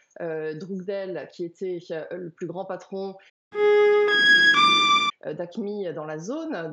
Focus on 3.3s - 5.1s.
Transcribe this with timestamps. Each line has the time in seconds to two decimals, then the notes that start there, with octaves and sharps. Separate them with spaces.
3.55 G#4
4.10 G#6
4.57 D6